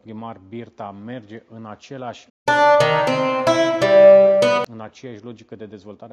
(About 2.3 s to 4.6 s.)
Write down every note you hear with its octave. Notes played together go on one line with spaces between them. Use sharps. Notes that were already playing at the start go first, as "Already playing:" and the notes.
D4
D#3
C4
E4
G3
B3